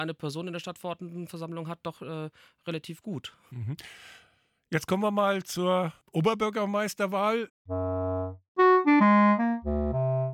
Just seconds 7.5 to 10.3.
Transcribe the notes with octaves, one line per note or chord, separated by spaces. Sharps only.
F#2
F#4
D4
G#3
A#3
D2
C3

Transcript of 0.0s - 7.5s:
eine Person in der Stadtverordnetenversammlung hat, doch äh, relativ gut. Mhm. Jetzt kommen wir mal zur Oberbürgermeisterwahl.